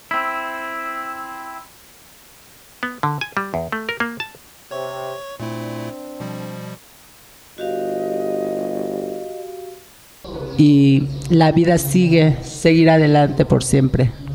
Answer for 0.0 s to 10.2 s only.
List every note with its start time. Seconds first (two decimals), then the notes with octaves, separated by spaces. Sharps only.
0.11 C4 E4
2.83 B3
3.03 D3
3.21 G#5
3.37 G3
3.54 E2
3.72 A3
3.89 A#4
4.00 A#3
4.20 A5
4.71 C3 C#5 C#6
5.40 A#2 A3 C4 D4 E4
6.20 B2 F3 G3
7.58 G1 F#4 G4 D#5 F5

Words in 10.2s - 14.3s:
y la vida sigue, seguir adelante por siempre.